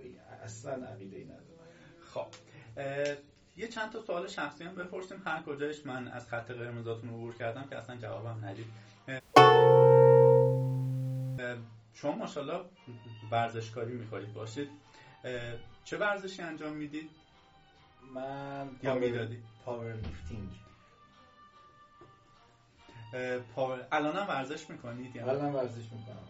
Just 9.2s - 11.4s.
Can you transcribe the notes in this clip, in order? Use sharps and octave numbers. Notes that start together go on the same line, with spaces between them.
C3 F#4 A4 A#4 C5